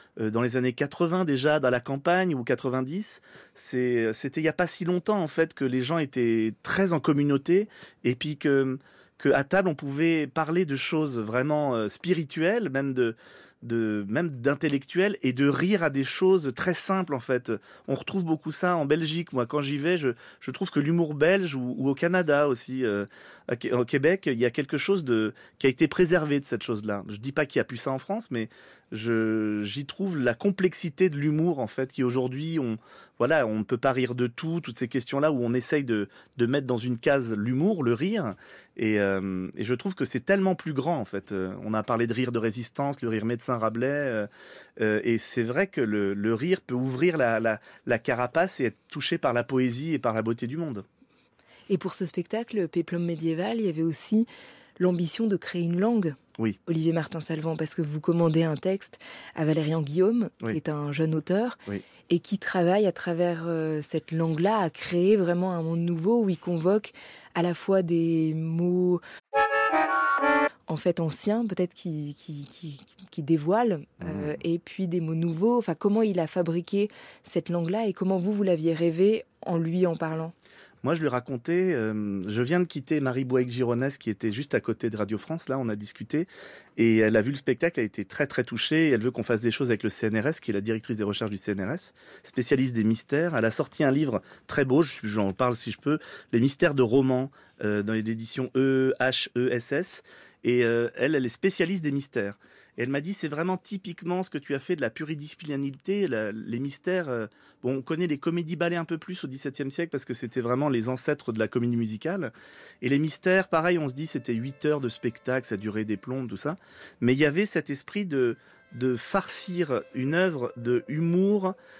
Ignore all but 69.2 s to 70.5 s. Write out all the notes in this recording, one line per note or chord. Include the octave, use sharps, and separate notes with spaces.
A4 C#5 G#5
A4 C#5
D#4 E4 F#4 G5
C#6 F6 F#6
C#4 D4 A4 D5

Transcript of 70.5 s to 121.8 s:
en fait anciens, peut-être qui, qui, qui, qui dévoilent, mmh. euh, et puis des mots nouveaux. Enfin, comment il a fabriqué cette langue-là et comment vous, vous l'aviez rêvé en lui en parlant? Moi, je lui racontais, euh, je viens de quitter Marie Boic Gironès, qui était juste à côté de Radio France. Là, on a discuté. Et elle a vu le spectacle, elle a été très, très touchée. Et elle veut qu'on fasse des choses avec le CNRS, qui est la directrice des recherches du CNRS, spécialiste des mystères. Elle a sorti un livre très beau, j'en parle si je peux, Les mystères de romans, euh, dans l'édition E-H-E-S-S. Et euh, elle, elle est spécialiste des mystères. Et elle m'a dit, c'est vraiment typiquement ce que tu as fait de la pluridisciplinarité, les mystères. euh, bon, on connaît les comédies ballets un peu plus au XVIIe siècle parce que c'était vraiment les ancêtres de la comédie musicale. Et les mystères, pareil, on se dit, c'était huit heures de spectacle, ça durait des plombes, tout ça. Mais il y avait cet esprit de de farcir une œuvre de humour